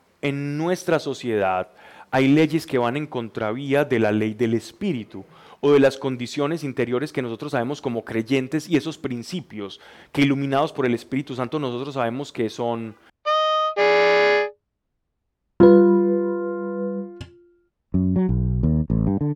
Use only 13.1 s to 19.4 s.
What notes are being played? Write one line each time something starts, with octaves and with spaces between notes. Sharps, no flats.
D#5
G#4 D5
G3 F4 B4
F#2
F#3
B1
D#2
A1
G2
D3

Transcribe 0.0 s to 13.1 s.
en nuestra sociedad hay leyes que van en contravía de la ley del Espíritu o de las condiciones interiores que nosotros sabemos como creyentes y esos principios que iluminados por el Espíritu Santo nosotros sabemos que son